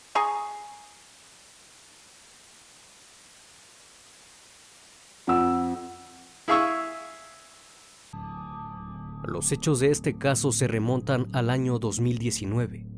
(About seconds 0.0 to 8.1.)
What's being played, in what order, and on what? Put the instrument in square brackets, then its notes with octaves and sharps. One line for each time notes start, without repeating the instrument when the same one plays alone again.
[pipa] G#4 G#5 A#5 C#6
[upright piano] F2 E6 [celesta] F4 F#5
[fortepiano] E4 G#4 F5 G#5 C#6 E6